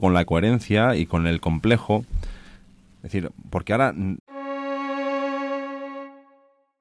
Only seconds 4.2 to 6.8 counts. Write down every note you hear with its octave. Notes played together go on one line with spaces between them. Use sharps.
C#4 C#5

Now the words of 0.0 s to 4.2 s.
con la coherencia y con el complejo. Es decir, porque ahora,